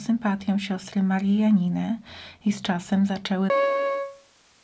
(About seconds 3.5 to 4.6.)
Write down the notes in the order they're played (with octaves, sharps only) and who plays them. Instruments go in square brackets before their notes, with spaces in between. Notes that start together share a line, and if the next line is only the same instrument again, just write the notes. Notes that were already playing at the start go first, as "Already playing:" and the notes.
Already playing: [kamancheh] C#5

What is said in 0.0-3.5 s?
sympatią siostry Marii Janiny i z czasem zaczęły